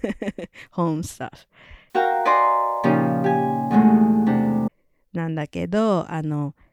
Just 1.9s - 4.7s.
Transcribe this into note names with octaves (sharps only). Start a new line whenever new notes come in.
F#4 A#4 F5 G5 A#5
B4 D5 D#5 G#5 A#5 C6
A#2 C#3 F3 C#4 D#4 G4
G4 G#5
E2 B2 G#3 A3
C3 D4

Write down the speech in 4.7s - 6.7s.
なんだけど、あの、